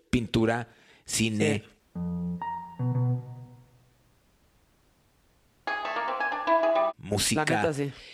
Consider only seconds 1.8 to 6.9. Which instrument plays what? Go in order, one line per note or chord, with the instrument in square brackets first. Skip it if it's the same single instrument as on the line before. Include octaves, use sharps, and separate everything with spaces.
[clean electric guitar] F2
A#5
B2
B2
[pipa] G#4
A3
A#3
C4
G#5
D4
E4
G#4
G3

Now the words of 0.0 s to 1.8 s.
Pintura, cine, Sí.